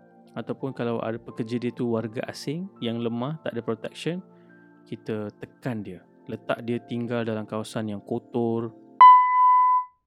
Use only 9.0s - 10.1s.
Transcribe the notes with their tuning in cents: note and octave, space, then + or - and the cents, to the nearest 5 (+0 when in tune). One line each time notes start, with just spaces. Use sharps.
B5 +25